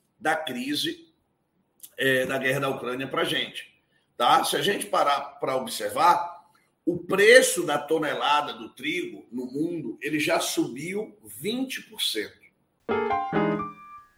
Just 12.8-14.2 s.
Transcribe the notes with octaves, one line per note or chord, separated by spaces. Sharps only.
A#3 G#4 A4
F5 G5 C6
E3 G#3 D4 D#4 G#4
D6